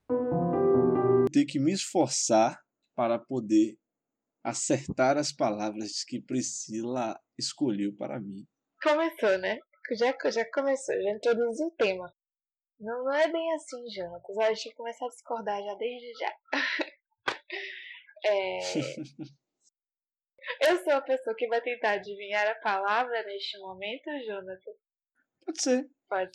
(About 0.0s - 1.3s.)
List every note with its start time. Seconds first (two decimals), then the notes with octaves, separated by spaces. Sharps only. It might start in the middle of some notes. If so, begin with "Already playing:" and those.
0.09 B3
0.31 F3
0.53 G4
0.74 B2
0.95 G4